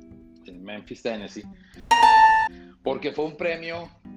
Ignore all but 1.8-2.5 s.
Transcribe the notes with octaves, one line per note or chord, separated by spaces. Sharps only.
A#5
A5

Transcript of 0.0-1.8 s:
en Memphis, Tennessee,